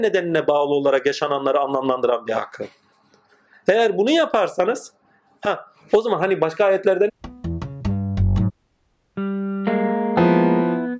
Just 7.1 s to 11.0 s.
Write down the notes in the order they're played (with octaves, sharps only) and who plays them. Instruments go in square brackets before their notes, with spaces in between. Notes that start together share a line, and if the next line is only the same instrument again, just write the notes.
[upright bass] B3
E2
C#3
G2
F#1
G#2 F#3
[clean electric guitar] G3
[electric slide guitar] G#3 A#3
[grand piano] F3 [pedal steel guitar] B3 [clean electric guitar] E4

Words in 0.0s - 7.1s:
nedenine bağlı olarak yaşananları anlamlandıran bir akıl. Eğer bunu yaparsanız ha, o zaman hani başka ayetlerde